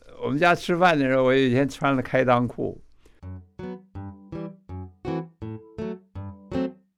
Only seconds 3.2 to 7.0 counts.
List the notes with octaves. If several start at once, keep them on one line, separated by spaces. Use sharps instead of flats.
F#2
F#3 B3
G2
E3 G3
F#2
E3 A3 C4 F#4
A2
F#3 A3
G2
F#3 A3 C4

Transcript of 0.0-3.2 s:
我们家吃饭的时候，我有一天穿了开裆裤，